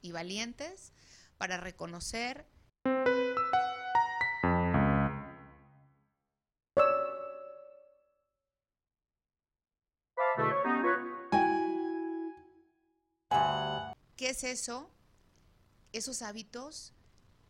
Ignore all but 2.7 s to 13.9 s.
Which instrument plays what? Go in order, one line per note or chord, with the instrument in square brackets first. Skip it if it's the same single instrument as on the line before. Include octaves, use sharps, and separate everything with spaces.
[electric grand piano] C4
B4
E6
F#5
A#5
B6
F2
C#2
[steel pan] C#5 D5 E6
[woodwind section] C5 E5 F5 A5 B5 D6
E2 B2 D3 A3
C#5
G3 B3 C#4 D#4
F4 B4 C#5
[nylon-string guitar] E4 F#4 G5 [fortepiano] G#5
[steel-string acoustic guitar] D2 G2 [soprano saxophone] F#5 [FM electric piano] G#5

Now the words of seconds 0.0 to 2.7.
y valientes para reconocer